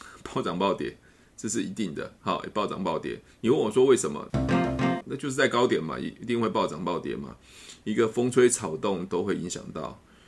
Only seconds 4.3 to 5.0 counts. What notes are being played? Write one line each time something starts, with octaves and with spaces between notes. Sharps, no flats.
C2
C3 F3 A#3
C2
C3 F3 A#3